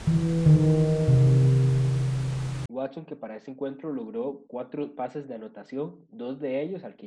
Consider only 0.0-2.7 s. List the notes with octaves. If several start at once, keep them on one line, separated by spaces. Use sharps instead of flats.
E3
D#3
C3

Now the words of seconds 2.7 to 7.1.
Watson que para ese encuentro logró cuatro pases de anotación, dos de ellos al que